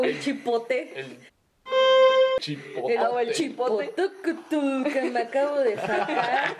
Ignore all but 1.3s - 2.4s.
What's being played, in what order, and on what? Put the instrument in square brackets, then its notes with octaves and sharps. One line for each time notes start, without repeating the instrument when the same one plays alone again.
[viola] C5